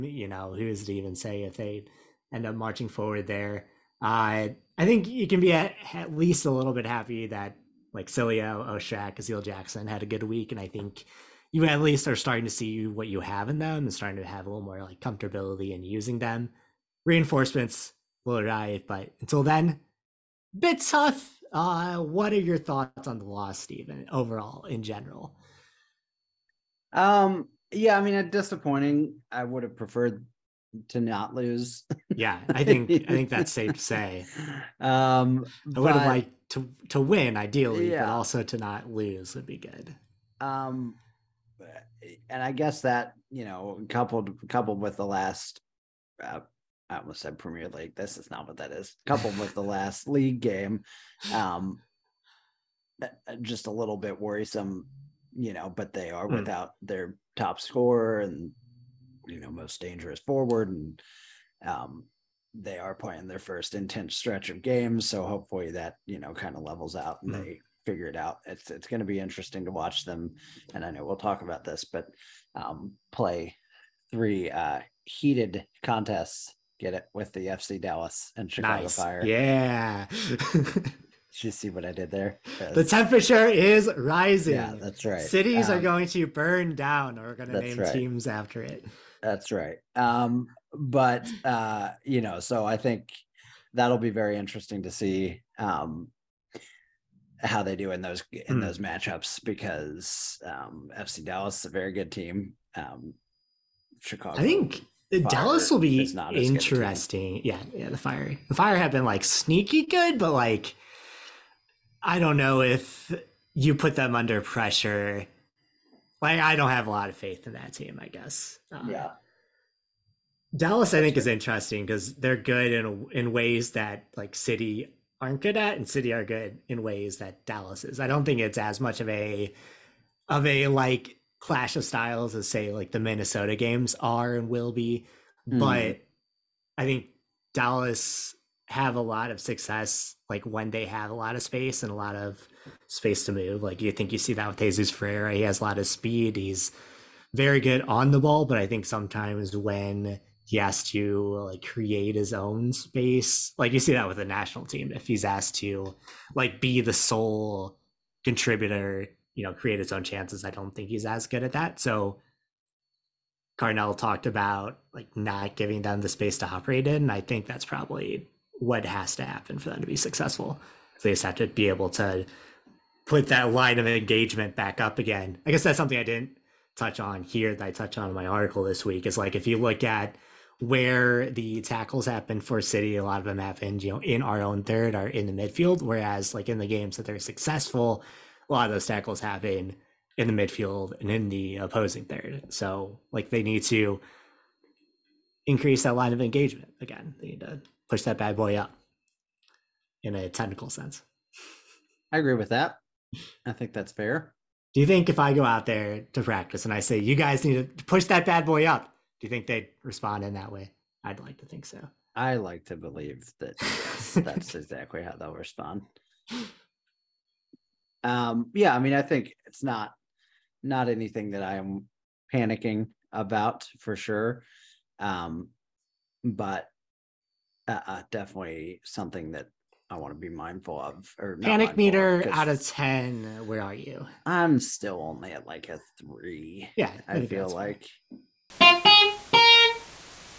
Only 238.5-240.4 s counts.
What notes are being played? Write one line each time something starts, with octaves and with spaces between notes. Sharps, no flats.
F4
G#4
A#4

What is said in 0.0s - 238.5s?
You know, who's to even say if they end up marching forward there? Uh, I think you can be at, at least a little bit happy that like Celio, Ostrak, Aziel Jackson had a good week, and I think you at least are starting to see what you have in them and starting to have a little more like comfortability in using them. Reinforcements will arrive, but until then, bit tough. Uh, what are your thoughts on the loss, Stephen, overall in general? Um, yeah, I mean, disappointing. I would have preferred to not lose. yeah, I think I think that's safe to say. Um, I would have liked to to win ideally, yeah. but also to not lose would be good. Um, and I guess that you know, coupled coupled with the last, uh, I almost said Premier League. This is not what that is. Coupled with the last league game, um, uh, just a little bit worrisome, you know. But they are mm. without their top scorer and you know most dangerous forward, and um, they are playing their first intense stretch of games. So hopefully that you know kind of levels out and mm. they figure it out. It's it's going to be interesting to watch them, and I know we'll talk about this, but um, play three uh, heated contests. Get it with the FC Dallas and Chicago nice. Fire. Yeah. Did you see what I did there? The temperature is rising. Yeah, that's right. Cities are Um, going to burn down, or we're going to name right. teams after it. That's right. Um, but uh, you know, so I think that'll be very interesting to see um how they do in those in Hmm. those matchups because um FC Dallas is a very good team. Um Chicago. I think Dallas will be not as good a team. interesting. Yeah, yeah. The fire, the fire have been like sneaky good, but like I don't know if you put them under pressure. Like I don't have a lot of faith in that team. I guess. Uh, yeah. Dallas, I think, is interesting because they're good in in ways that like City aren't good at, and City are good in ways that Dallas is. I don't think it's as much of a of a like clash of styles as say like the Minnesota games are and will be, Mhm. but I think Dallas have a lot of success like when they have a lot of space and a lot of space to move. Like you think you see that with Jesus Ferreira, he has a lot of speed. He's very good on the ball, but I think sometimes when he has to like create his own space, like you see that with the national team, if he's asked to like be the sole contributor, you know, create his own chances, I don't think he's as good at that. So Carnell talked about like not giving them the space to operate in. And I think that's probably what has to happen for them to be successful. They just have to be able to put that line of engagement back up again. I guess that's something I didn't touch on here that I touched on in my article this week is like if you look at where the tackles happen for City, a lot of them happen, you know, in our own third or in the midfield, whereas like in the games that they're successful, a lot of those tackles happen in the midfield and in the opposing third. So like they need to increase that line of engagement again. They need to push that bad boy up in a technical sense. I agree with that. I think that's fair. Do you think if I go out there to practice and I say you guys need to push that bad boy up, do you think they'd respond in that way? I'd like to think so. I like to believe that yes, that's exactly how they'll respond. Um, yeah, I mean, I think it's not not anything that I'm panicking about for sure. Um, but uh, uh, definitely something that I want to be mindful of. Or Panic mindful of, out of 10, where are you? I'm still only at like a three. Yeah. I feel like.